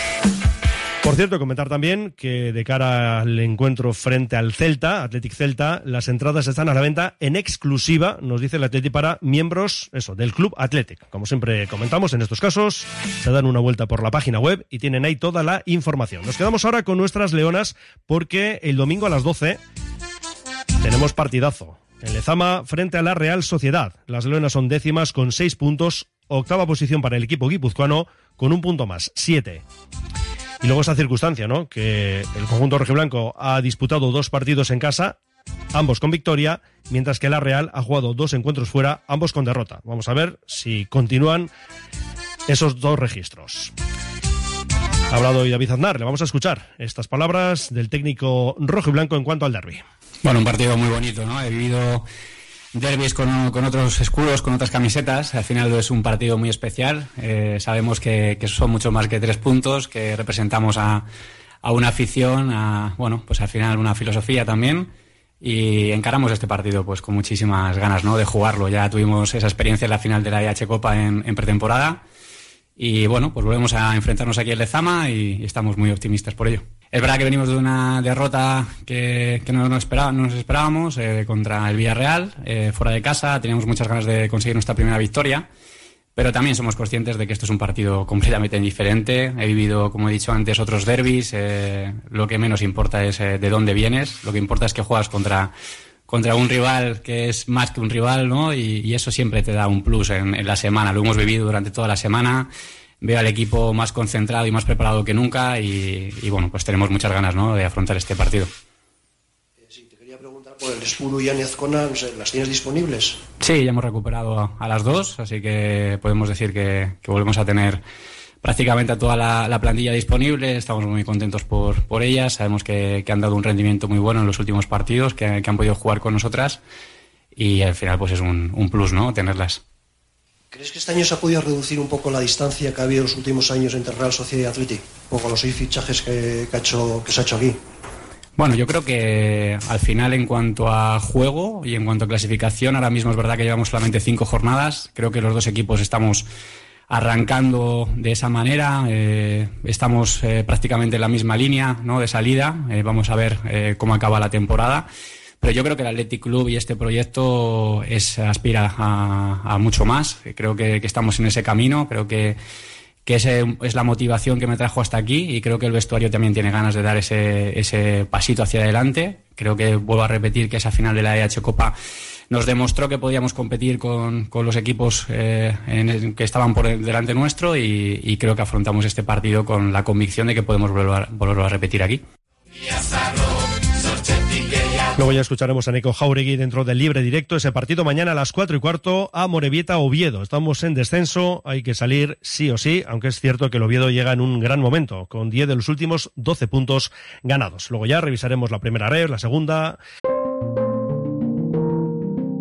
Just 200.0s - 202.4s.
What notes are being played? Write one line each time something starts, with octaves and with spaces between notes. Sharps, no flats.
C5
C4 D5
C4
A#2
A3 C5
C4
D3
D4
A#3
E3
E3 A#4
E3
E3
G3
C4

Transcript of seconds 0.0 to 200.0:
Por cierto, comentar también que de cara al encuentro frente al Celta, Athletic Celta, las entradas están a la venta en exclusiva, nos dice el Athletic, para miembros, eso, del Club Athletic. Como siempre comentamos en estos casos, se dan una vuelta por la página web y tienen ahí toda la información. Nos quedamos ahora con nuestras leonas porque el domingo a las 12 tenemos partidazo. En Lezama frente a la Real Sociedad. Las leonas son décimas con 6 puntos, octava posición para el equipo guipuzcoano con un punto más, 7. Y luego esa circunstancia, ¿no? Que el conjunto rojiblanco ha disputado dos partidos en casa, ambos con victoria, mientras que la Real ha jugado dos encuentros fuera, ambos con derrota. Vamos a ver si continúan esos dos registros. Ha hablado hoy David Aznar, le vamos a escuchar estas palabras del técnico rojo y blanco en cuanto al derby. Bueno, un partido muy bonito, ¿no? He vivido derbis con, con, otros escudos, con otras camisetas. Al final es un partido muy especial. Eh, sabemos que, que, son mucho más que tres puntos, que representamos a, a, una afición, a, bueno, pues al final una filosofía también. Y encaramos este partido pues con muchísimas ganas, ¿no? De jugarlo. Ya tuvimos esa experiencia en la final de la IH Copa en, en pretemporada. Y bueno, pues volvemos a enfrentarnos aquí en Lezama y, y estamos muy optimistas por ello. Es verdad que venimos de una derrota que, no, nos esperaba, no nos esperábamos eh, contra el Villarreal, eh, fuera de casa. Teníamos muchas ganas de conseguir nuestra primera victoria, pero también somos conscientes de que esto es un partido completamente diferente. He vivido, como he dicho antes, otros derbis. Eh, lo que menos importa es de dónde vienes. Lo que importa es que juegas contra, contra un rival que es más que un rival, ¿no? Y, eso siempre te da un plus en la semana. Lo hemos vivido durante toda la semana veo al equipo más concentrado y más preparado que nunca y, y bueno, pues tenemos muchas ganas ¿no? de afrontar este partido. Eh, sí, te quería preguntar por el Espuru y Azcona, no sé, ¿las tienes disponibles? Sí, ya hemos recuperado a, a las dos, así que podemos decir que, que volvemos a tener prácticamente a toda la, la, plantilla disponible, estamos muy contentos por, por ellas, sabemos que, que, han dado un rendimiento muy bueno en los últimos partidos, que, que han podido jugar con nosotras y al final pues es un, un plus, ¿no? Tenerlas. ¿Crees que este año se ha podido reducir un poco la distancia que ha habido en los últimos años entre Real Sociedad y Athletic? Un poco los seis fichajes que, se ha hecho aquí. Bueno, yo creo que al final en cuanto a juego y en cuanto a clasificación, ahora mismo es verdad que llevamos solamente cinco jornadas. Creo que los dos equipos estamos arrancando de esa manera. Eh, estamos eh, prácticamente en la misma línea ¿no? de salida. Eh, vamos a ver cómo acaba la temporada. Pero yo creo que el Athletic Club y este proyecto es, aspira a, mucho más. Creo que, estamos en ese camino. Creo que, que ese es la motivación que me trajo hasta aquí y creo que el vestuario también tiene ganas de dar ese, ese pasito hacia adelante. Creo que vuelvo a repetir que esa final de la EH Copa nos demostró que podíamos competir con, con los equipos eh, en que estaban por delante nuestro y, creo que afrontamos este partido con la convicción de que podemos volver, volverlo a repetir aquí. Luego ya escucharemos a Nico Jauregui dentro del libre directo. Ese partido mañana a las cuatro y cuarto a Morevieta Oviedo. Estamos en descenso, hay que salir sí o sí, aunque es cierto que el Oviedo llega en un gran momento, con 10 de los últimos 12 puntos ganados. Luego ya revisaremos la primera red, la segunda,